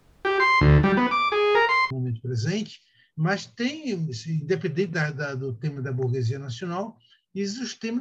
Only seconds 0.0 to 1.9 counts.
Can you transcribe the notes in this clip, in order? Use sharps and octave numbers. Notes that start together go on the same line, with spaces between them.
G4
C6
D2
G3
B3
D6
G#4
A#4
C6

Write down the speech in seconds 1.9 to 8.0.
momento presente mas tem independente da, da, do tema da burguesia nacional existe o tema